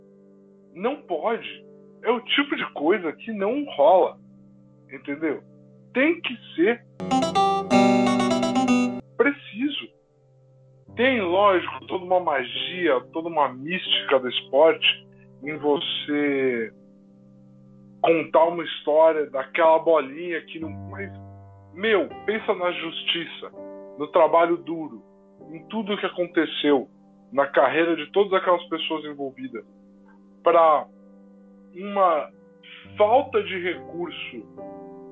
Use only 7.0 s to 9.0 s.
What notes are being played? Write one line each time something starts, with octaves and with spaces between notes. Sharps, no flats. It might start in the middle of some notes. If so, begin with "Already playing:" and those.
Already playing: F#2 E3
C4
E4
G4
B2 G3
F#4
F#4
E4
E4
C4
B3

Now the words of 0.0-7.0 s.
Não pode. É o tipo de coisa que não rola. Entendeu? Tem que ser